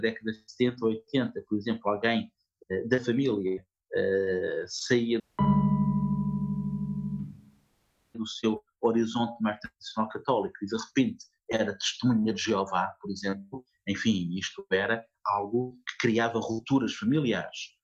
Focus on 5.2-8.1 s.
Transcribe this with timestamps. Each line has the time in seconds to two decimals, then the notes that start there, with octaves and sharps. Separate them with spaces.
5.39 C2 D3 G3 G#3 B5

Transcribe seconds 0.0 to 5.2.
décadas de 70 ou 80, por exemplo, alguém da família saía